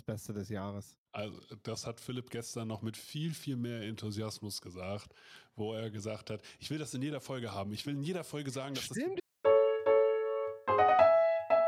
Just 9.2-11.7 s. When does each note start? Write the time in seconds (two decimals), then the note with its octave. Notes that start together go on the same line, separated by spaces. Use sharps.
9.45 A4 C#5
9.86 A4 C#5
10.68 G#4 C5
10.78 D#5 F#5
10.88 D#5 F#5
10.99 E5 G#5
11.50 E5 G#5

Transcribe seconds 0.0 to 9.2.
Beste des Jahres. Also, das hat Philipp gestern noch mit viel, viel mehr Enthusiasmus gesagt, wo er gesagt hat, ich will das in jeder Folge haben. Ich will in jeder Folge sagen, dass Stimmt,